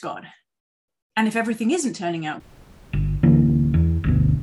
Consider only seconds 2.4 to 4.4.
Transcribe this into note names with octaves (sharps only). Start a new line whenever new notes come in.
G1
D1 D3 E3 A#3
E2
G1 D2 B2